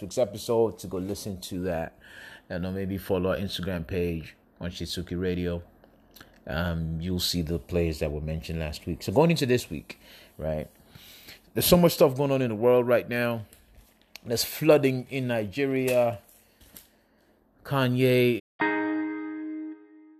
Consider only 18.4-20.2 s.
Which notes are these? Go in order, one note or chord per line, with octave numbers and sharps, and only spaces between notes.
D#4 G#4 A#5